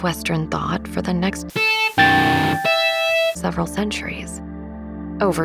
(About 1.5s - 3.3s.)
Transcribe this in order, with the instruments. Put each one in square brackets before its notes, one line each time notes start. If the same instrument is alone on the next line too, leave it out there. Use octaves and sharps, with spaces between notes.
[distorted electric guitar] A4
[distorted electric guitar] F#2 D#3 [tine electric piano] G5 A6
[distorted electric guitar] E5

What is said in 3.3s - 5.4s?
several centuries. Over